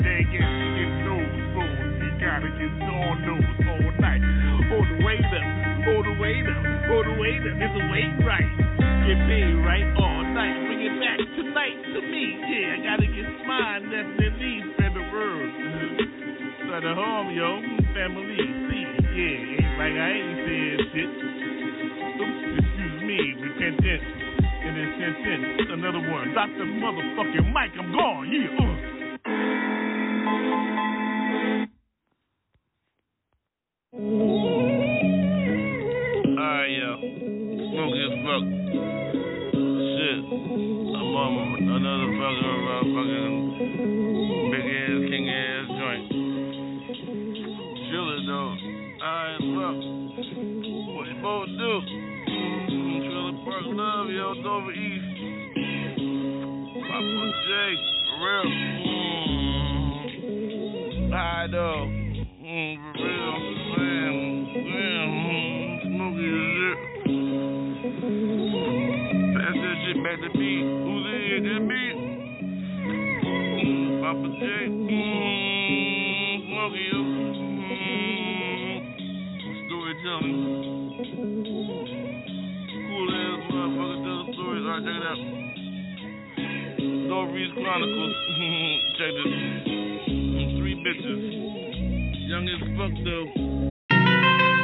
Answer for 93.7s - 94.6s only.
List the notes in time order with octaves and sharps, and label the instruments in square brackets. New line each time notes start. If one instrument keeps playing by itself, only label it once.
[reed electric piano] C3 D#3 F#3 [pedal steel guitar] A#4
[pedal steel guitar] B4
C5
C5